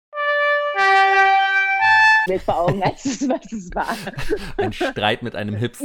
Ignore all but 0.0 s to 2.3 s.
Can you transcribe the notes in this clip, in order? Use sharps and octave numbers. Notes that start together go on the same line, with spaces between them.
D5
G4
G5
A5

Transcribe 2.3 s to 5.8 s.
Bild vor Augen, als es, was es war. Ein Streit mit einem Hipster.